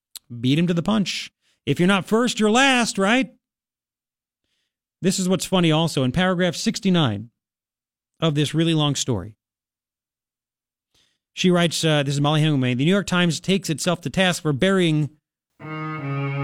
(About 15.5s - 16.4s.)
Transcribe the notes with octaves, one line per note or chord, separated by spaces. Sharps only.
D#3
C#3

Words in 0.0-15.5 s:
Beat him to the punch. If you're not first, you're last, right? This is what's funny also. In paragraph 69 of this really long story, she writes uh, this is Mollie Hemingway. The New York Times takes itself to task for burying